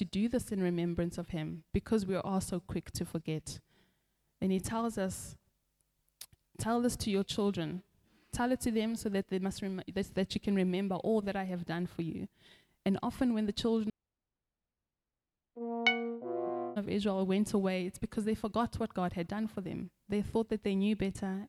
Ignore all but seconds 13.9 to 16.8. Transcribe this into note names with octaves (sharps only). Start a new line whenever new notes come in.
A#3
F#5
B2 F4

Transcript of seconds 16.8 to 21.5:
of Israel went away, it's because they forgot what God had done for them. They thought that they knew better